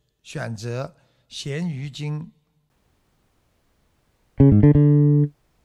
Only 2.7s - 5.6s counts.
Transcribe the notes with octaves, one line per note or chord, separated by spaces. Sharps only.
C#3
G#2
D3
D3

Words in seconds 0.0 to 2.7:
选择《咸鱼经》